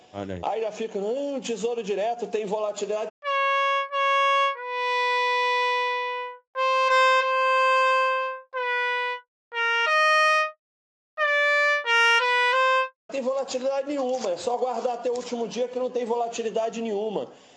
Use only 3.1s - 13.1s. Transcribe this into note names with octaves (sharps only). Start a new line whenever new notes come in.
C#5
C#5
B4
C5
C5
C5
B4
A#4
D#5
D5
A#4
B4
C5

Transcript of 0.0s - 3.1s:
Olha aí. aí já fica, não, tesouro direto tem volatilidade.